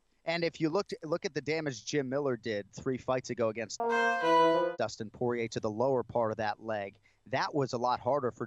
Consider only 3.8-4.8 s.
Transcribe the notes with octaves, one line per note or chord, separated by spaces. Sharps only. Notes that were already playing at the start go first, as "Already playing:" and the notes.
Already playing: A#3
C5
E3 B4
E3
F3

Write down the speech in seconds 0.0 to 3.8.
and if you look look at the damage Jim Miller did three fights ago against